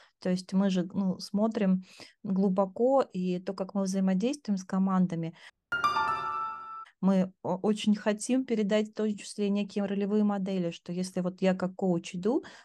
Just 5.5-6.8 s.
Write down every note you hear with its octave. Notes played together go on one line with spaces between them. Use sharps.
F6
D6
A5
E6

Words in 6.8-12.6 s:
мы очень хотим передать в том числе некие ролевые модели, что если вот я как коуч иду